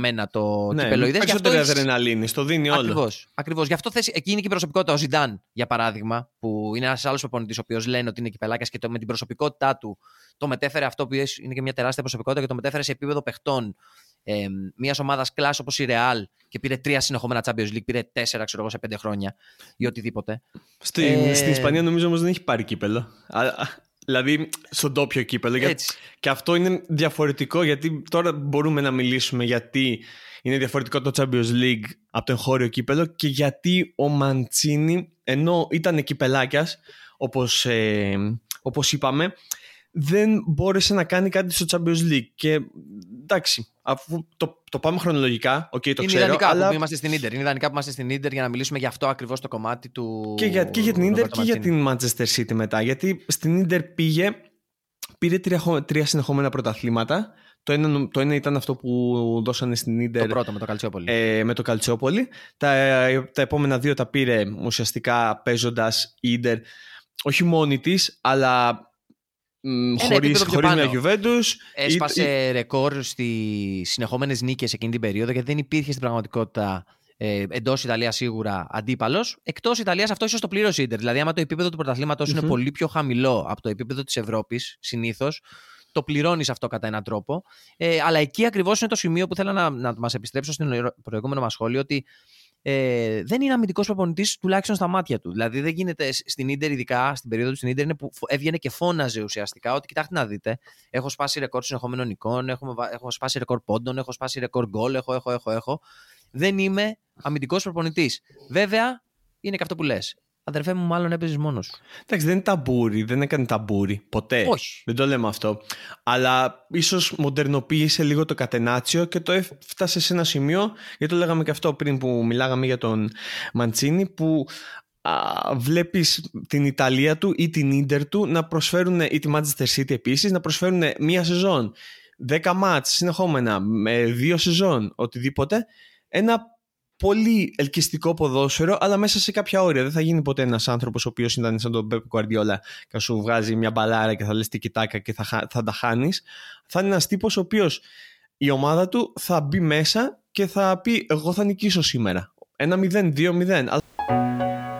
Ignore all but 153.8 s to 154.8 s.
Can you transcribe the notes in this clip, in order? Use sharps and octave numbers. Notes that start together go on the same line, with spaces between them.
G#5
B2 B3 C#5 F#5
C#5 F#5